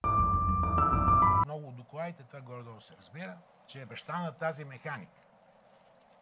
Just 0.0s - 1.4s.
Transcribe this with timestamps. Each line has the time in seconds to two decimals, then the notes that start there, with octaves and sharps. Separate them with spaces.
0.04 G#2 D6
0.19 F#2
0.33 F#2
0.49 E2
0.63 D6
0.78 E6
0.93 F#2 D6
1.08 G#2 D6
1.22 B5